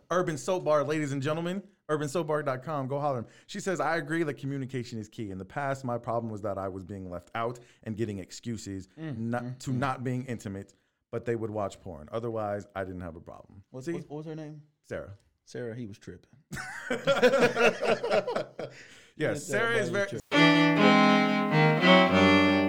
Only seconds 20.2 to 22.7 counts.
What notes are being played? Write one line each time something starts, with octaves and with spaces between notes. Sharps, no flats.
E3 D4
G#3 C4
D#3 A#3
F#3 C4 E4
F#2 G3 D4